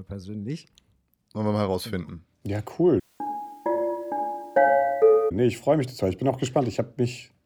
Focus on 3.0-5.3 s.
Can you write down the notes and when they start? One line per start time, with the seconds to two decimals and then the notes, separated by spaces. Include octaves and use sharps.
3.20 D4
3.66 F4 D5
4.12 D4
4.56 D4 C#5 F5
5.02 A4